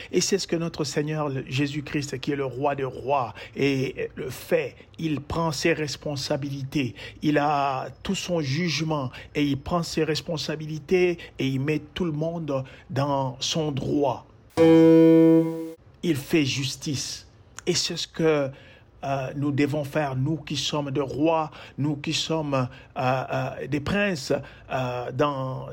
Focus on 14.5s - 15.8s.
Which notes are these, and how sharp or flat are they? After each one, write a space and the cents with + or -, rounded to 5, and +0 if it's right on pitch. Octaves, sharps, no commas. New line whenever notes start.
E3 -20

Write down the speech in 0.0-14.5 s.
Et c'est ce que notre Seigneur Jésus-Christ, qui est le roi des rois, et le fait. Il prend ses responsabilités. Il a tout son jugement et il prend ses responsabilités et il met tout le monde dans son droit.